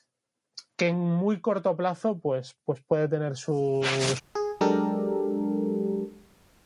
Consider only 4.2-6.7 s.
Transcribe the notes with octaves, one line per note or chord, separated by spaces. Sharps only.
G#4
F#3 G#3 D4 G4 A4 A#4